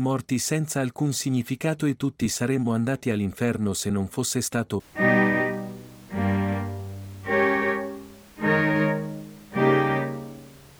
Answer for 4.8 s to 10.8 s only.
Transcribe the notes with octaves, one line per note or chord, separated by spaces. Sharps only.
B2 G3 B3 D#4 G4
G2 G3 A#3
G#3 C#4 G4 A#4 C#5
D#3 G#3 D#4 A#4 C#5
C#3 G3 A#3 D#4 G4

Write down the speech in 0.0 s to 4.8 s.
morti senza alcun significato e tutti saremmo andati all'inferno se non fosse stato